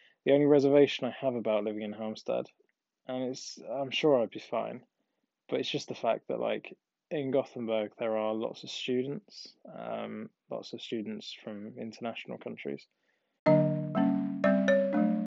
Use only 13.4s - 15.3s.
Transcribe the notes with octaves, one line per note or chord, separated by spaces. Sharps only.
D3 F#3 A#3 D4 D#5
G3 A#3 C#4
G3 C4 D5
C#5
F#3 A3 D4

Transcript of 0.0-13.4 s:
The only reservation I have about living in Halmstad, and it's I'm sure I'd be fine, but it's just the fact that like in Gothenburg there are lots of students, um, lots of students from international countries,